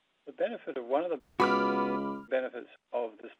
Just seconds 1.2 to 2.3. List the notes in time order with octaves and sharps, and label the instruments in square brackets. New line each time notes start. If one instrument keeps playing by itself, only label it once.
[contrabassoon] C#2 [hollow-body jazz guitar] B3 F#4 [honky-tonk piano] B5 D6 F6